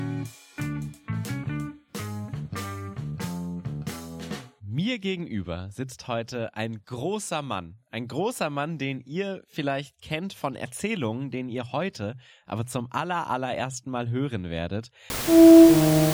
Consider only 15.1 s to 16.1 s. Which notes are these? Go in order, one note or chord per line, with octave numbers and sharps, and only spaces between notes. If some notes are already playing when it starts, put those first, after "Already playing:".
E4
D#3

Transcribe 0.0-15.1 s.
Mir gegenüber sitzt heute ein großer Mann. Ein großer Mann, den ihr vielleicht kennt von Erzählungen, den ihr heute aber zum aller, allerersten Mal hören werdet.